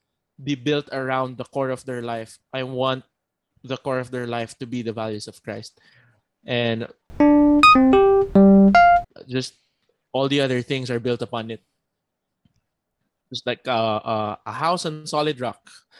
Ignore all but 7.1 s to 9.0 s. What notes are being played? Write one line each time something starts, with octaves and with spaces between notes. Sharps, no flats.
D4
D#6
C4
G4
G3
F5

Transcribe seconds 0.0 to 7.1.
be built around the core of their life, I want the core of their life to be the values of Christ, and